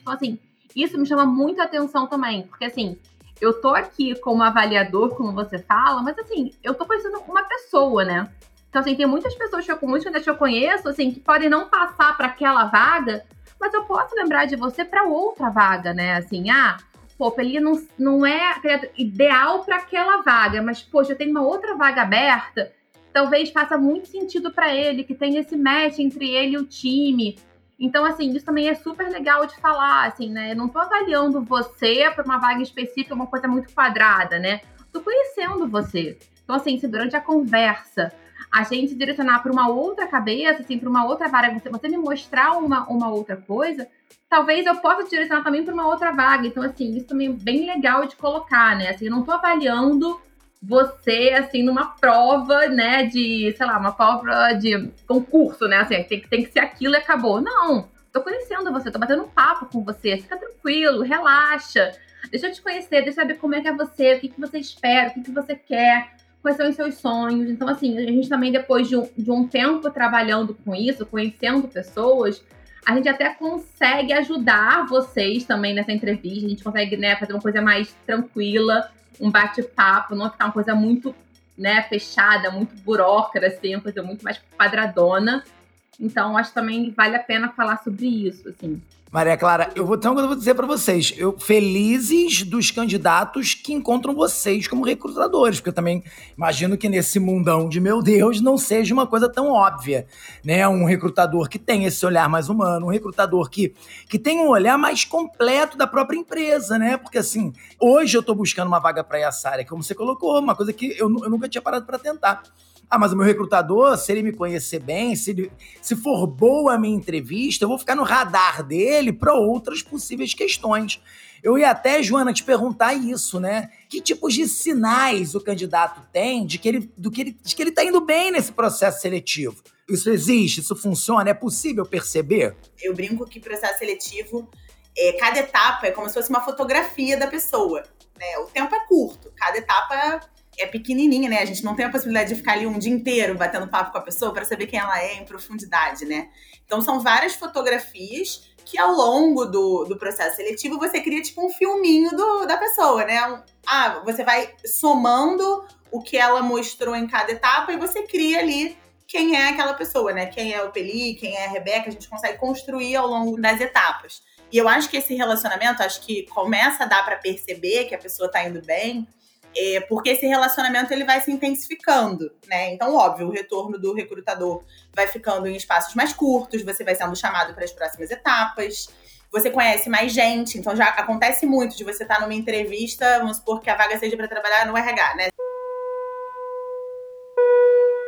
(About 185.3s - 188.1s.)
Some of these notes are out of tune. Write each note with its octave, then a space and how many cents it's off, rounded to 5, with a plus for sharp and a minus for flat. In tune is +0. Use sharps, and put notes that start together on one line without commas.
B4 +25
B4 -15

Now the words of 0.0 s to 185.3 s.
Então, assim, isso me chama muita atenção também, porque assim, eu tô aqui como avaliador, como você fala, mas assim, eu tô conhecendo uma pessoa, né? Então, assim, tem muitas pessoas que eu, muitas que eu conheço, assim, que podem não passar para aquela vaga, mas eu posso lembrar de você para outra vaga, né? Assim, ah, pô, ele não, não é ideal para aquela vaga, mas, poxa, eu tenho uma outra vaga aberta, talvez faça muito sentido para ele, que tem esse match entre ele e o time. Então, assim, isso também é super legal de falar, assim, né? Eu não tô avaliando você para uma vaga específica, uma coisa muito quadrada, né? Tô conhecendo você. Então, assim, se durante a conversa a gente direcionar para uma outra cabeça, assim, para uma outra vaga, você, você me mostrar uma, uma outra coisa, talvez eu possa direcionar também para uma outra vaga. Então, assim, isso também é bem legal de colocar, né? Assim, eu não estou avaliando você, assim, numa prova, né, de, sei lá, uma prova de concurso, né? Assim, tem, tem que ser aquilo e acabou. Não, tô conhecendo você, tô batendo um papo com você, fica tranquilo, relaxa. Deixa eu te conhecer, deixa eu saber como é que é você, o que, que você espera, o que, que você quer quais são os seus sonhos. Então, assim, a gente também, depois de um, de um tempo trabalhando com isso, conhecendo pessoas, a gente até consegue ajudar vocês também nessa entrevista. A gente consegue né, fazer uma coisa mais tranquila, um bate-papo, não ficar uma coisa muito né, fechada, muito burocrata, assim, uma coisa muito mais quadradona. Então, acho que também vale a pena falar sobre isso, assim. Maria Clara, eu vou, então, eu vou dizer para vocês, eu felizes dos candidatos que encontram vocês como recrutadores, porque eu também imagino que nesse mundão de meu Deus não seja uma coisa tão óbvia, né? Um recrutador que tem esse olhar mais humano, um recrutador que, que tem um olhar mais completo da própria empresa, né? Porque assim, hoje eu estou buscando uma vaga para essa área, como você colocou, uma coisa que eu, eu nunca tinha parado para tentar. Ah, mas o meu recrutador, se ele me conhecer bem, se, ele, se for boa a minha entrevista, eu vou ficar no radar dele para outras possíveis questões. Eu ia até, Joana, te perguntar isso, né? Que tipos de sinais o candidato tem de que ele, do que ele, de que ele está indo bem nesse processo seletivo? Isso existe? Isso funciona? É possível perceber? Eu brinco que processo seletivo, é, cada etapa é como se fosse uma fotografia da pessoa. Né? O tempo é curto, cada etapa é pequenininha, né? A gente não tem a possibilidade de ficar ali um dia inteiro batendo papo com a pessoa para saber quem ela é em profundidade, né? Então são várias fotografias que ao longo do, do processo seletivo você cria tipo um filminho do, da pessoa, né? Um, ah, você vai somando o que ela mostrou em cada etapa e você cria ali quem é aquela pessoa, né? Quem é o Peli, quem é a Rebeca, a gente consegue construir ao longo das etapas. E eu acho que esse relacionamento, acho que começa a dar para perceber que a pessoa tá indo bem, é, porque esse relacionamento ele vai se intensificando, né? Então, óbvio, o retorno do recrutador vai ficando em espaços mais curtos, você vai sendo chamado para as próximas etapas, você conhece mais gente, então já acontece muito de você estar tá numa entrevista, vamos supor que a vaga seja para trabalhar no RH, né?